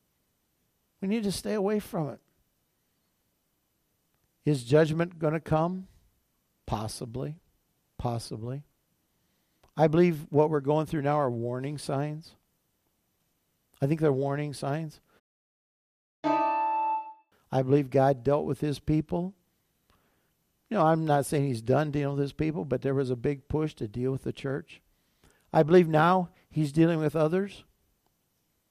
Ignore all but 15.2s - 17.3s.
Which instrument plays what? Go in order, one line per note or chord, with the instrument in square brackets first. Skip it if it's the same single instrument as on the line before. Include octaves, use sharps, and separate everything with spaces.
[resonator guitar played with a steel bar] D#4 E4 D5 [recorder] A5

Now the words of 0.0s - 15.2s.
We need to stay away from it. Is judgment going to come? Possibly. Possibly. I believe what we're going through now are warning signs. I think they're warning signs.